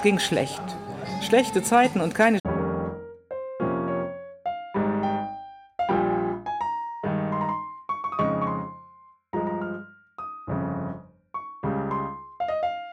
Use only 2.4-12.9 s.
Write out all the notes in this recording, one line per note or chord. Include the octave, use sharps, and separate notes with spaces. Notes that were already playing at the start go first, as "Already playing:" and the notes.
F1 F2 D#3 G3 C#4 C#5
A#4
C5
F2 C3 F3 A#3 C#4
C#5
F5
G#1 G#2 G3
G5
F5
A#1 A#2 G3 G5
G#5
A#5
G2 D#3 G#3
C6
A#5
C6
C#6
C#6
D#6
F2 C#3 G#3 D#4 C#6
C#6
C6
G2 F3 G#3 A#5
A#5
F6
D#6
G1 F2 C#3
C#6
C#2 C#3 G3
C6
F5
D#5
F5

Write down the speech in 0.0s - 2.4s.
ging schlecht. Schlechte Zeiten und keine